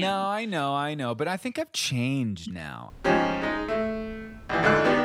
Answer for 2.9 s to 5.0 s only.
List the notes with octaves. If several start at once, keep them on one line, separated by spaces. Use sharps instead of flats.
G#2 F3 C#4 G4
G#3 D#4
A3
A#1 E3
G#2 D3 F4 E6 F#6
D#3 B3 D4 G4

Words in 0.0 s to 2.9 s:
No, I know, I know, but I think I've changed now.